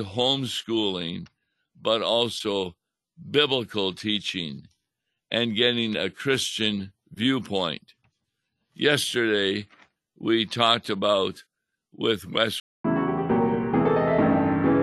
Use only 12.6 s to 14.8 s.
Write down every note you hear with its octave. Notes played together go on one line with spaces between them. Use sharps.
E2 C#3 F#3 E4
F#4
G4
G4
C2 A#2 F#3 G4
E2 C3 E3 G#4
A4
D#5
E5
A1 G2 D#3
C#3 E3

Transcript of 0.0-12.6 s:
homeschooling, but also biblical teaching and getting a Christian viewpoint. Yesterday, we talked about with Wes